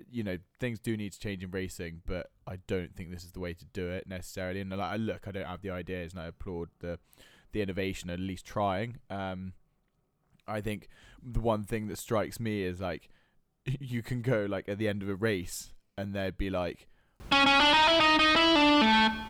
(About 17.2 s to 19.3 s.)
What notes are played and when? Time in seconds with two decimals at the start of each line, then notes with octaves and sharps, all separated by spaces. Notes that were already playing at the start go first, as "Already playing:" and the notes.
17.32 C#4
17.46 C#4
17.60 D4
17.73 D#4
17.87 E4
18.00 D#4
18.19 D#4
18.36 E4
18.55 D4
18.81 A3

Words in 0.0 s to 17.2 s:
you know, things do need to change in racing, but I don't think this is the way to do it necessarily. And like, I look, I don't have the ideas, and I applaud the the innovation, at least trying. Um, I think the one thing that strikes me is like you can go like at the end of a race, and they'd be like